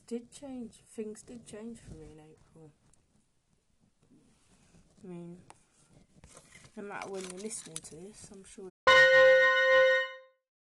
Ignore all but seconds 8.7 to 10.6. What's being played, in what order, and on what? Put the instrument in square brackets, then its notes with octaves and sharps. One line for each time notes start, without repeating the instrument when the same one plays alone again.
[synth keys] C5 C6 F#6 A#6